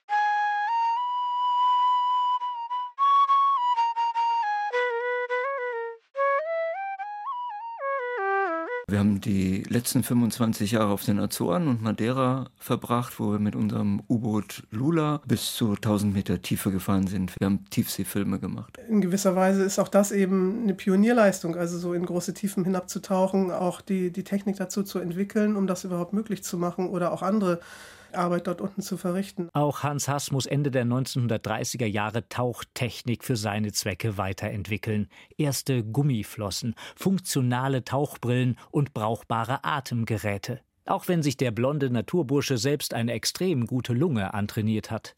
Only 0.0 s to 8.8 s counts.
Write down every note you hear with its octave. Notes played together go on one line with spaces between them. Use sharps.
G#5
A#5
B5
B5
A#5
B5
C#6
C#6
B5
A#5
A#5
A#5
G#5
B4
A#4
B4
B4
C#5
B4
A#4
C#5
D#5
E5
G5
G5
G#5
C#6
B5
G#5
A#5
C#5
B4
G4
E4
B4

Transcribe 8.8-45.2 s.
Wir haben die letzten 25 Jahre auf den Azoren und Madeira verbracht, wo wir mit unserem U-Boot Lula bis zu 1000 Meter Tiefe gefahren sind. Wir haben Tiefseefilme gemacht. In gewisser Weise ist auch das eben eine Pionierleistung, also so in große Tiefen hinabzutauchen, auch die, die Technik dazu zu entwickeln, um das überhaupt möglich zu machen oder auch andere Arbeit dort unten zu verrichten. Auch Hans Hass muss Ende der 1930er Jahre Tauchtechnik für seine Zwecke weiterentwickeln. Erste Gummiflossen, funktionale Tauchbrillen und brauchbare Atemgeräte. Auch wenn sich der blonde Naturbursche selbst eine extrem gute Lunge antrainiert hat.